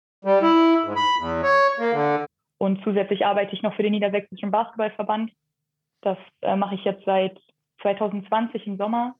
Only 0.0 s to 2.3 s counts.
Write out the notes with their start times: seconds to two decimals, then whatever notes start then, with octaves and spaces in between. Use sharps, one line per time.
0.25 G3
0.42 E4
0.84 G#2
0.96 B5
1.19 E2
1.43 C#5
1.79 A#3
1.92 D3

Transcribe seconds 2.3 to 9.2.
Und zusätzlich arbeite ich noch für den Niedersächsischen Basketballverband. Das äh, mache ich jetzt seit 2020 im Sommer.